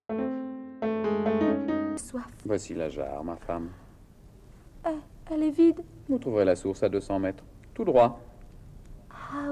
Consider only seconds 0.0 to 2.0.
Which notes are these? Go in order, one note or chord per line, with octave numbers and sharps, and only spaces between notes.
A3
C4
A3
G#3
A3
D#4
C#4
D#4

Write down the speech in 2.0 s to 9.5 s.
soif. Voici la jarre, ma femme. Euh, elle est vide. Vous trouverez la source à 200 mètres. Tout droit. Ah